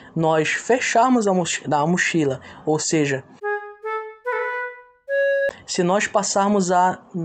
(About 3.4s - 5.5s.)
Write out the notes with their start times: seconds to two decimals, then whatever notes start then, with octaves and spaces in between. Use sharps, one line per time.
3.42 G#4
3.83 A4
4.25 B4
4.32 A4
4.39 B4
5.08 C#5